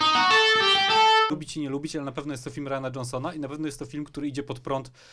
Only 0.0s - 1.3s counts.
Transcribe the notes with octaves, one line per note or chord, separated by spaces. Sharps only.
D#4
F#4
A4
A4
G4
G4
A4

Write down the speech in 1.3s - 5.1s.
lubić i nie lubić, ale na pewno jest to film Ryana Johnsona i na pewno jest to film, który idzie pod prąd